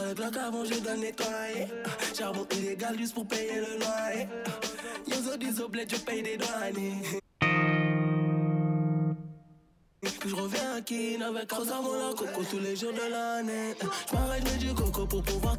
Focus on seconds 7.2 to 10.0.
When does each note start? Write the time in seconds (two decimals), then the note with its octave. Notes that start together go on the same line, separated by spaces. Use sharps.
7.42 D#3 F3 D#5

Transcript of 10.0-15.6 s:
Puis je reviens à Kin avec Rose avant la coco tous les jours de l'année. Je m'arrête, du coco pour pouvoir